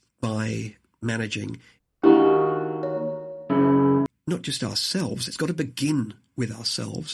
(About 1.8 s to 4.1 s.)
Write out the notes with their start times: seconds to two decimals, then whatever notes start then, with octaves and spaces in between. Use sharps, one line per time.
2.04 D#3 A#3 D4 E4 F#4 G4
2.83 C#5
3.50 F#2 C#3 E4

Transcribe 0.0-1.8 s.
by managing